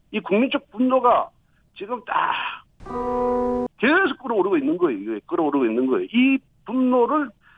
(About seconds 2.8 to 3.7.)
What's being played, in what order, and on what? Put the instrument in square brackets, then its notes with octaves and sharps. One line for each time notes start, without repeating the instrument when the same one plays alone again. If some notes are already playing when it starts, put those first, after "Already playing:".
[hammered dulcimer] G4
B3
A#4